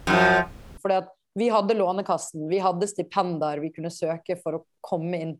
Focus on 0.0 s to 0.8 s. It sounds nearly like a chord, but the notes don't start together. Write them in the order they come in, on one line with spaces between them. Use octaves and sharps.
F#2 D#3 F3